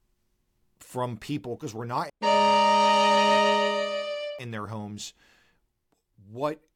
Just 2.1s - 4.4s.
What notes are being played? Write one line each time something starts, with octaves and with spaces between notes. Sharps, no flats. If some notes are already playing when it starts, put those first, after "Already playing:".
G#3 D5 D#5 A#5